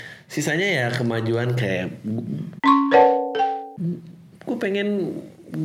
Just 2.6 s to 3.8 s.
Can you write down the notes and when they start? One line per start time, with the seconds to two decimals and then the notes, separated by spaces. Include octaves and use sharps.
2.64 C#4 C6 C#6
2.91 A#4 B4 C#5 D5 F#5 A5
3.35 A4 G5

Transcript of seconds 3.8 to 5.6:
gue pengen